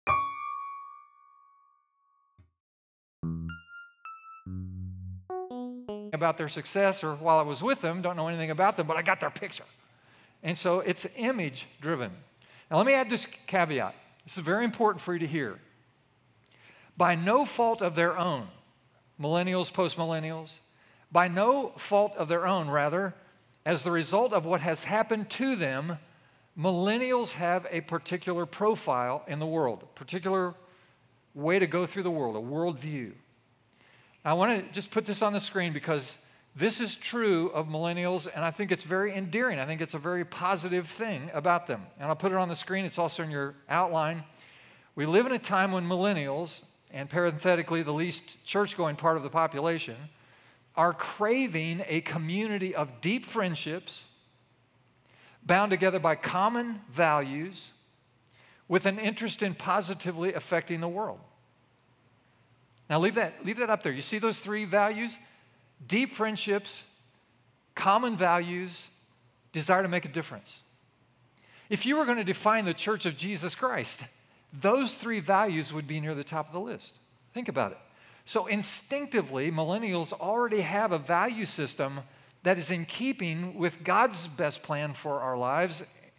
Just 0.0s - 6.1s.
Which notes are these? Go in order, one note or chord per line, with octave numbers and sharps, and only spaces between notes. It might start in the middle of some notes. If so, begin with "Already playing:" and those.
C#6 D6 D7
E2
F6
E6
F#2
F#4
B3
G#3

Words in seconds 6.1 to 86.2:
about their success or while I was with them, don't know anything about them, but I got their picture. And so it's image driven. Now, let me add this caveat. This is very important for you to hear. By no fault of their own, millennials, postmillennials, by no fault of their own, rather, as the result of what has happened to them, millennials have a particular profile in the world, a particular way to go through the world, a worldview. I want to just put this on the screen because this is true of millennials, and I think it's very endearing. I think it's a very positive thing about them. And I'll put it on the screen, it's also in your outline. We live in a time when millennials, and parenthetically, the least church going part of the population, are craving a community of deep friendships bound together by common values with an interest in positively affecting the world. Now, leave that, leave that up there. You see those three values? Deep friendships, common values, desire to make a difference. If you were going to define the church of Jesus Christ, those three values would be near the top of the list. Think about it. So, instinctively, millennials already have a value system that is in keeping with God's best plan for our lives